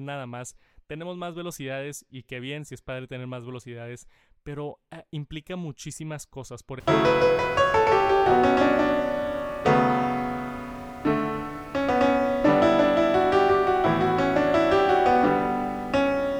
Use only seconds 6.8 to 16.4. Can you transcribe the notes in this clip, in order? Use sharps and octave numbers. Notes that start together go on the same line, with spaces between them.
C#3 F#3 A3 E4
B4
B4
B4
C#5
A4
A4
G4
G4
B2 F#3 B3 F#4
C#4
C#4
D4
D4
C#3 F#3 A3 B3
D3 A3
C#4
B3
C#4
D3 G3 B3 D4
E4
D4
E4
F#4
G4
G4
F#4
A2 E3 B3 E4
F#4
C#4
D4
E4
G4
F#4
B3
D3 G3 B3
C#4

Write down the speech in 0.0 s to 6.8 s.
nada más. Tenemos más velocidades y qué bien si es padre tener más velocidades, pero eh, implica muchísimas cosas. Por